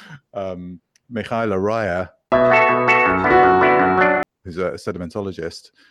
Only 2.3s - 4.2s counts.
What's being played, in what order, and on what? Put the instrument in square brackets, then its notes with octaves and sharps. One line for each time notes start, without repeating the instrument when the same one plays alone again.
[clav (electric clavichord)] B2 [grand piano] E5
[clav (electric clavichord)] B3 F#4 A4
B2
B3 F#4 A4
F#2
D3 B3 E4
[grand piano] F#4
[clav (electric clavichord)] F#2
D3 B3 E4
F#2
F#3 D4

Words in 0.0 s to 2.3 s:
Um, Mihaela Ryer,